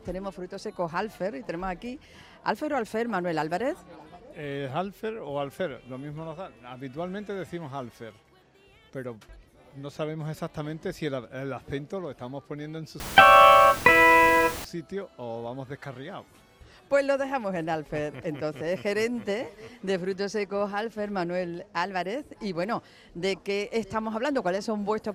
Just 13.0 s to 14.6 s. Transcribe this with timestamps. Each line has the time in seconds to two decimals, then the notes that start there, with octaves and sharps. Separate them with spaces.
13.18 C#5 D5 E5 G5
13.86 E4 B4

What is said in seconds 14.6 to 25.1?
sitio o vamos descarriados. Pues lo dejamos en Alfer. Entonces, es gerente de frutos secos Alfer, Manuel Álvarez. Y bueno, ¿de qué estamos hablando? ¿Cuáles son vuestros